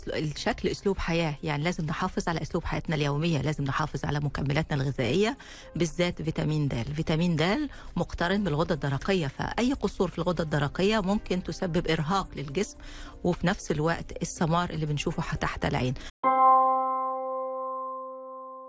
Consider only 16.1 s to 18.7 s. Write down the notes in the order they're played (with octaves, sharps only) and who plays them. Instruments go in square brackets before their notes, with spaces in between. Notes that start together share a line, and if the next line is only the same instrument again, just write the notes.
[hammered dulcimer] C4 C6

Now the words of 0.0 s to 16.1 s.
الشكل أسلوب حياة يعني لازم نحافظ على أسلوب حياتنا اليومية لازم نحافظ على مكملاتنا الغذائية بالذات فيتامين د فيتامين د مقترن بالغدة الدرقية فأي قصور في الغدة الدرقية ممكن تسبب إرهاق للجسم وفي نفس الوقت السمار اللي بنشوفه تحت العين.